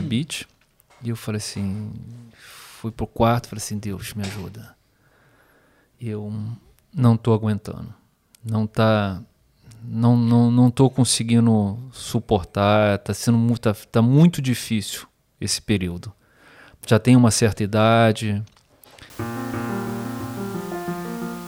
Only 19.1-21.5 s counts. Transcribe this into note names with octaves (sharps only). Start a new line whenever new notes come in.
A#2
C4
A#2
G3
A#2
C4
A#2
G3
F3
F4
F3
A#3
F3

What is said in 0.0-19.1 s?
Beach, e eu falei assim, fui pro quarto, falei assim, Deus, me ajuda. Eu não tô aguentando. Não tá não não não tô conseguindo suportar, tá sendo muito tá, tá muito difícil esse período. Já tenho uma certa idade.